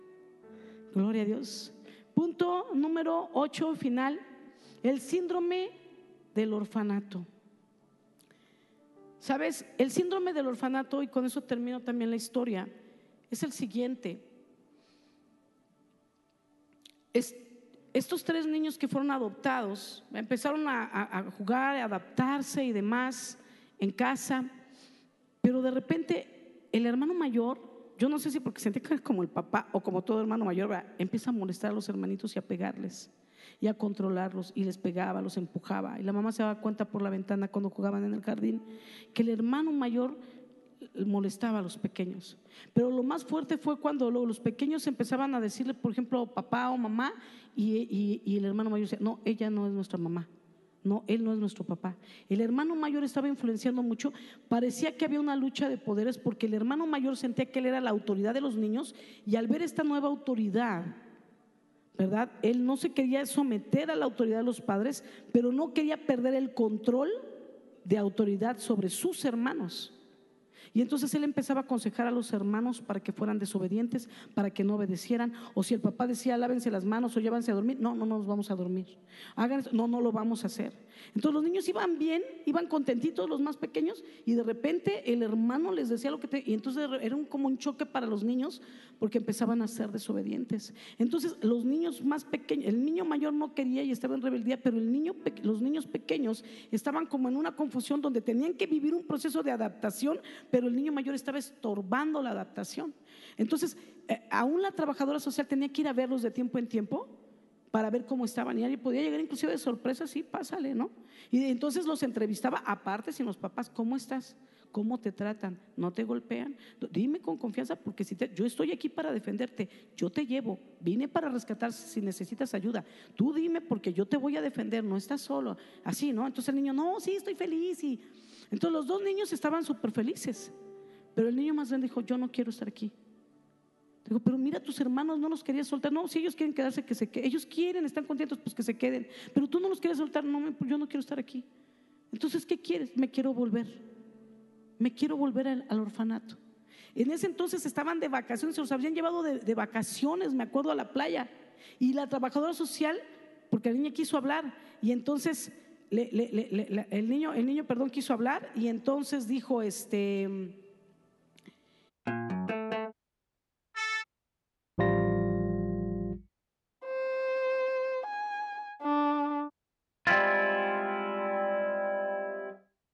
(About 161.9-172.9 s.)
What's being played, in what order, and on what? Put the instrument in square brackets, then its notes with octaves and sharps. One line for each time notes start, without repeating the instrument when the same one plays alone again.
[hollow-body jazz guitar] A#2
F#2
A3
A3
[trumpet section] A4
[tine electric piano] A1 F3 G3 F4 A#6
[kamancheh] C5
G#5
D4
[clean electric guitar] G3 G#3 C4 E4 F4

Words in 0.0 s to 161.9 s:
Gloria a Dios. Punto número 8, final. El síndrome del orfanato. ¿Sabes? El síndrome del orfanato, y con eso termino también la historia, es el siguiente. Es, estos tres niños que fueron adoptados empezaron a, jugar, a adaptarse y demás en casa, pero de repente el hermano mayor, yo no sé si porque sentía que como el papá o como todo hermano mayor, empieza a molestar a los hermanitos y a pegarles y a controlarlos y les pegaba, los empujaba. Y la mamá se daba cuenta por la ventana cuando jugaban en el jardín que el hermano mayor molestaba a los pequeños. Pero lo más fuerte fue cuando los pequeños empezaban a decirle, por ejemplo, papá o mamá, y, el hermano mayor decía, no, ella no es nuestra mamá. No, él no es nuestro papá. El hermano mayor estaba influenciando mucho. Parecía que había una lucha de poderes porque el hermano mayor sentía que él era la autoridad de los niños y al ver esta nueva autoridad, ¿verdad? Él no se quería someter a la autoridad de los padres, pero no quería perder el control de autoridad sobre sus hermanos. Y entonces él empezaba a aconsejar a los hermanos para que fueran desobedientes, para que no obedecieran. O si el papá decía, lávense las manos o llévanse a dormir, no, no nos vamos a dormir. Hagan, no, no lo vamos a hacer. Entonces los niños iban bien, iban contentitos, los más pequeños, y de repente el hermano les decía lo que te... Y entonces era como un choque para los niños porque empezaban a ser desobedientes. Entonces los niños más pequeños, el niño mayor no quería y estaba en rebeldía, pero el niño, los niños pequeños estaban como en una confusión donde tenían que vivir un proceso de adaptación, pero el niño mayor estaba estorbando la adaptación. Entonces, eh, aún la trabajadora social tenía que ir a verlos de tiempo en tiempo para ver cómo estaban. Y podía llegar inclusive de sorpresa, sí, pásale, ¿no? Y entonces los entrevistaba aparte sin los papás, ¿cómo estás? ¿Cómo te tratan? ¿No te golpean? Dime con confianza porque si yo estoy aquí para defenderte, yo te llevo, vine para rescatar si necesitas ayuda. Tú dime porque yo te voy a defender, no estás solo. Así, ¿no? Entonces el niño, no, sí, estoy feliz. Y entonces los dos niños estaban súper felices, pero el niño más grande dijo, yo no quiero estar aquí. Digo, pero mira, tus hermanos no los querías soltar. No, si ellos quieren quedarse, que se queden. Ellos quieren, están contentos, pues que se queden. Pero tú no los quieres soltar. No, yo no quiero estar aquí. Entonces, ¿qué quieres? Me quiero volver. Me quiero volver al, orfanato. En ese entonces estaban de vacaciones, se los habían llevado de, de, vacaciones, me acuerdo, a la playa. Y la trabajadora social, porque la niña quiso hablar, y entonces el niño, el niño, perdón, quiso hablar y entonces dijo, este,